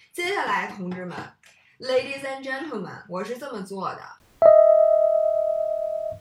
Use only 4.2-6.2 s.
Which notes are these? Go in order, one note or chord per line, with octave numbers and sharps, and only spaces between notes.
D#5 E5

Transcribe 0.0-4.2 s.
接下来，同志们，ladies and gentlemen，我是这么做的。